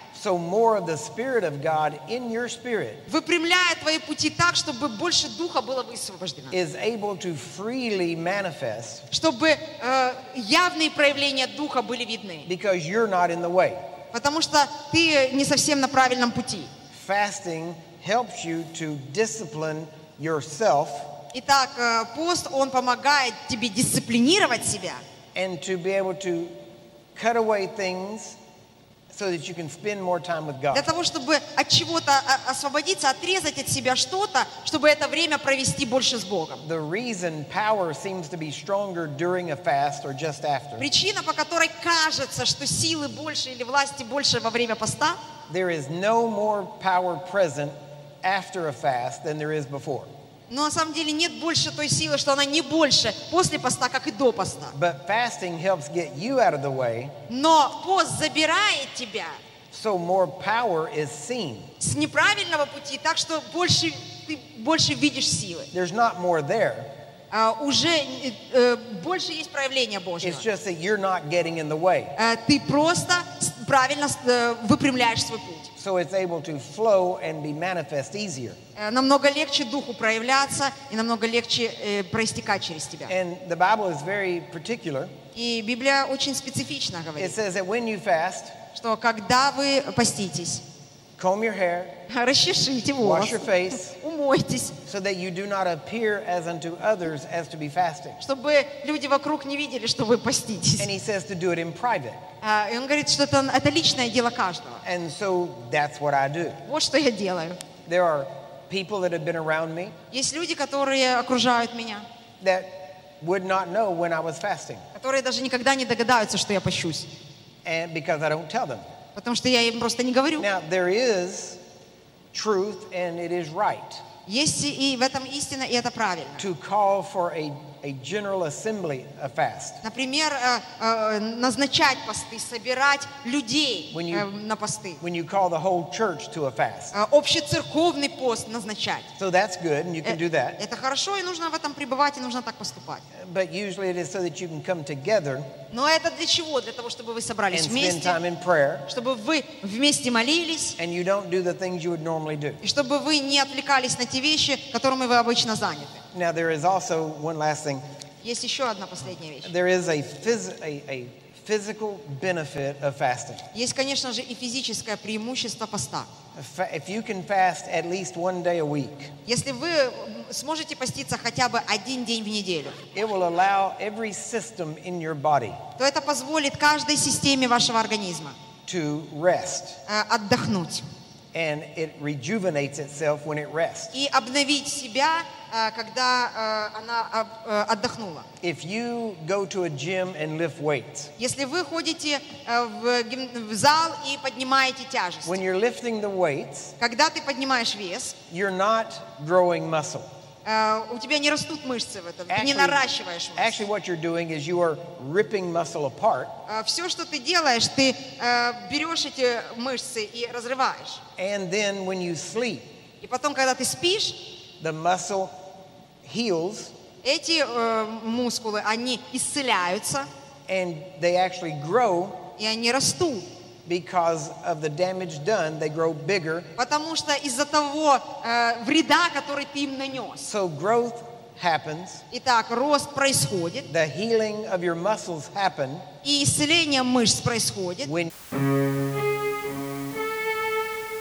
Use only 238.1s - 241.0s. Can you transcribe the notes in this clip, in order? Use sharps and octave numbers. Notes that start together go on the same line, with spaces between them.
C#3
G#4
C#3
A4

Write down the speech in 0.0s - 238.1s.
so more of the Spirit of God in your spirit выпрямляет твои пути так, чтобы больше духа было высвобождено. is able to freely manifest Чтобы э, явные проявления духа были видны. because you're not in the way. Потому что ты не совсем на правильном пути. Fasting helps you to discipline yourself Итак, э, пост, он помогает тебе дисциплинировать себя, and to be able to cut away things so that you can spend more time with для God. того, чтобы от чего-то а, освободиться, отрезать от себя что-то, чтобы это время провести больше с Богом. The reason power seems to be stronger during a fast or just after, Причина, по которой кажется, что силы больше или власти больше во время поста, there is no more power present after a fast than there is before. Но на самом деле нет больше той силы, что она не больше после поста, как и до поста. But fasting helps get you out of the way Но пост забирает тебя so more power is seen. с неправильного пути, так что больше, ты больше видишь силы. There's not more there. А, уже э, больше есть проявления Божьего. It's just that you're not getting in the way. Э, ты просто правильно э, выпрямляешь свой путь. So it's able to flow and be manifest easier. Э, Намного легче духу проявляться и намного легче э, проистекать через тебя. And the Bible is very particular. И Библия очень специфично It говорит, says that when you fast, что когда вы поститесь, comb your hair, расчешите wash your волосы, face, умойтесь, so that you do not appear as unto others as to be fasting. чтобы люди вокруг не видели, что вы And поститесь. he says to do it in private. А, И он говорит, что это, это личное дело каждого. And so that's what I do. Вот что я делаю. There are people that have been around me Есть люди, которые окружают меня, that would not know when I was fasting, которые даже никогда не догадаются, что я пощусь. and because I don't tell them. Потому что я им просто не говорю. Now, there is truth, and it is right Есть и и в этом истина, и это правильно. to call for a, a general assembly of fast. Например, э, э, назначать посты, собирать людей When you- э, на посты. When you call the whole church to a fast. Общецерковный пост назначать. So that's good, and you can do that. Это хорошо, и нужно в этом пребывать, и нужно так поступать. But usually it is so that you can come together Но это для чего? Для того, чтобы вы собрались вместе, чтобы вы вместе молились, и чтобы вы не отвлекались на те вещи, которыми вы обычно заняты. Now, there is also one last thing. Есть еще одна последняя вещь. There is a, phys- a, a physical benefit of fasting. Есть, конечно же, и физическое преимущество поста. If you can fast at least one day a week, Если вы сможете поститься хотя бы один день в неделю, it will allow every system in your body то это позволит каждой системе вашего организма to rest. э, отдохнуть And it rejuvenates itself when it rests. и обновить себя, э, когда э, она об- э, отдохнула. If you go to a gym and lift weights, Если вы ходите э, в, гим- в зал и поднимаете тяжесть, when you're lifting the weights, когда ты поднимаешь вес, you're not growing muscle. Э, у тебя не растут мышцы в этом, ты не наращиваешь мышцы. Actually, what you're doing is you are ripping muscle apart, Все, что ты делаешь, ты э, берешь эти мышцы и разрываешь. and then when you sleep, И потом, когда ты спишь, the muscle heals эти э, мускулы, они исцеляются, and they actually grow и они растут. because of the damage done. They grow bigger. Потому что из-за того э, вреда, который ты им нанес. So growth happens, Итак, рост происходит, the healing of your muscles happen и исцеление мышц происходит, when